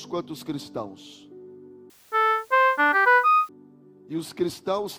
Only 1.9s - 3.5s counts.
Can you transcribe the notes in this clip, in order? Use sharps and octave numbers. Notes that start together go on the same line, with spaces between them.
A4
C5
D4
G4
B4
D#6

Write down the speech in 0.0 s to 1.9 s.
quanto os cristãos.